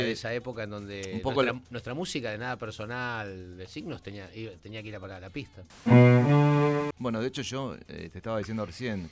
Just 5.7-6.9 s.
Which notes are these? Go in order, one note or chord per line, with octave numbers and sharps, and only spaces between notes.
B2
D3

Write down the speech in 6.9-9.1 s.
Bueno, de hecho yo eh, te estaba diciendo recién